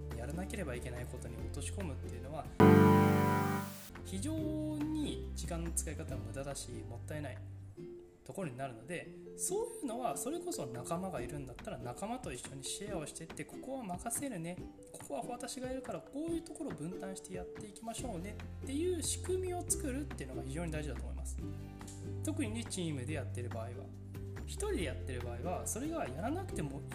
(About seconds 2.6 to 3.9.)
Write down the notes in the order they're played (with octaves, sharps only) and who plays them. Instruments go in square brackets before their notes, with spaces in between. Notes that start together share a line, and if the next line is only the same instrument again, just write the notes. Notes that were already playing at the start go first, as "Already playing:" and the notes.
Already playing: [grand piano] G2 D3 F3 A3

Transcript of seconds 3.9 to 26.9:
非常に時間の使い方は無駄だしもったいないところになるのでそういうのはそれこそ仲間がいるんだったら仲間と一緒にシェアをしていってここは任せるね。ここは私がいるからこういうところを分担してやっていきましょうね。っていう仕組みを作るっていうのが非常に大事だと思います。特にねチームでやってる場合は。1人でやってる場合はそれがやらなくても